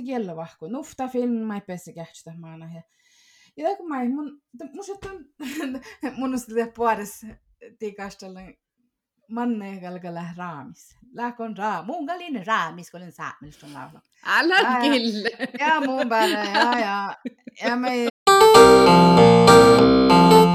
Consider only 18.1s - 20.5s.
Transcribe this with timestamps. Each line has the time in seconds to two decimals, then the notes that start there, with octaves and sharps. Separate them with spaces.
18.27 G4
18.41 A4
18.54 C2 G4 A#4
18.86 F3
19.17 A#2
19.48 C2 G4 A#4
19.79 C2
20.10 F3
20.31 A4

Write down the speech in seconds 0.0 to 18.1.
kielellä vahko. Nufta film, mä ei pääse kähtstä maana. Ja, ja kun mä mun, musta on, mun on sitä puolessa tikastella manne kalkalla raamis. Lähkon raa, mun kalin raamis, kun olen saamista laulaa. Älä kille. Ja mun päällä, ja, ja, ja me